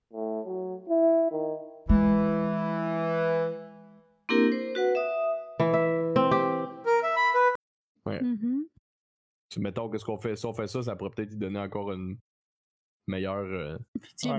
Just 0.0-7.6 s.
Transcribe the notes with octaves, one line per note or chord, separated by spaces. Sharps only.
A2
F#3
E4
D#3
E3 G#3
A#3 C4 D4 E4 G4 A#4
C5
F#4 B4 F#5
E5 D#6
E3
E5
C4
G4
A#4
E5
B5
B4